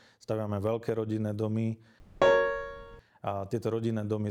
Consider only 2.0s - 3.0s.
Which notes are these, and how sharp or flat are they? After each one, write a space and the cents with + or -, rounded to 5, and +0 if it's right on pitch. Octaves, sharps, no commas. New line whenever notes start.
A#4 -10 C#5 +0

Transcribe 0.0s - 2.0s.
staviame veľké rodinné domy,